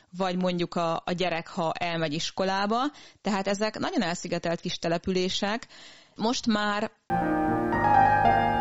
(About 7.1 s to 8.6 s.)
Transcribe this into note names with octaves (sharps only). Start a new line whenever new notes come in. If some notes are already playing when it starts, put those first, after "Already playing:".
Already playing: A#2 F3 G5
D#4
A#2
G#1 A#5
G#5
G#1 G5
G#5
A#3 F5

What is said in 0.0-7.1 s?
vagy mondjuk a, a gyerek, ha elmegy iskolába. Tehát ezek nagyon elszigetelt kis települések. Most már